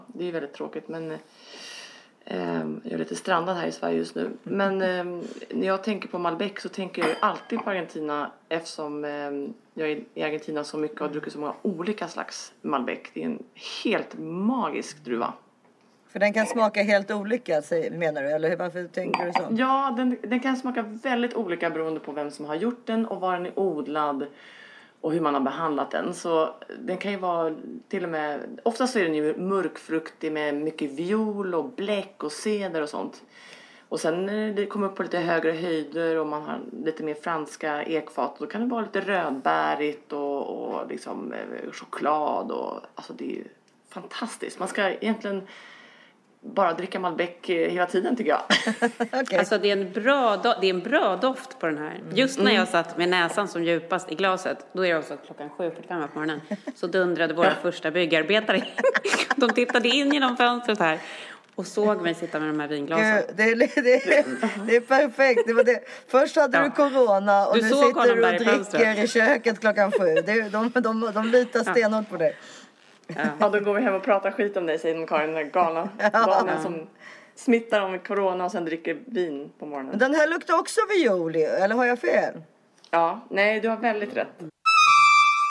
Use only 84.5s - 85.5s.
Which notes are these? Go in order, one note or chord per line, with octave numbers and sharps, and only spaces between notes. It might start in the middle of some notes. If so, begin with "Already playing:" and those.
E6
D#6
D6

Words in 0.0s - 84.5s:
Det är ju väldigt tråkigt men eh, jag är lite strandad här i Sverige just nu. Men eh, när jag tänker på Malbec så tänker jag alltid på Argentina eftersom eh, jag är i Argentina så mycket och har druckit så många olika slags Malbec. Det är en helt magisk druva. För den kan smaka helt olika menar du, eller varför tänker du så? Ja, den, den kan smaka väldigt olika beroende på vem som har gjort den och var den är odlad och hur man har behandlat den. Så den kan ju vara till och med, oftast är den ju mörkfruktig med mycket viol och bläck och ceder och sånt. Och sen när det kommer upp på lite högre höjder och man har lite mer franska ekfat då kan det vara lite rödbärigt och, och liksom eh, choklad och alltså det är ju fantastiskt. Man ska egentligen bara dricka Malbec eh, hela tiden tycker jag. Okej. Alltså det är, en bra do- det är en bra doft på den här. Just när jag satt med näsan som djupast i glaset, då är det också klockan 7.45 på morgonen, så dundrade våra första byggarbetare in. De tittade in genom fönstret här och såg mig sitta med de här vinglasen. Gud, det, är, det, är, det är perfekt. Det var det. Först hade Ja. du corona och Du nu sitter du och dricker i köket klockan sju. Det, är- de, de, de litar stenhårt på dig. Ja, då går vi hem och pratar skit om dig säger Karin, den galna damen som smittar om corona och sen dricker vin på morgonen. Den här luktar också viol, eller har jag fel? Ja, nej du har väldigt rätt.